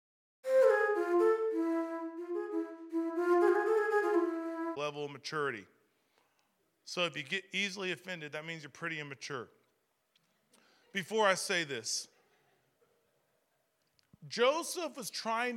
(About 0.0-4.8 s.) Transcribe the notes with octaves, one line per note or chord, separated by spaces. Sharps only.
C5
A4
G#4
F4
A4
E4
F4
G#4
E4
E4
F4
G#4
F4
G#4
A4
G#4
G#4
F4
E4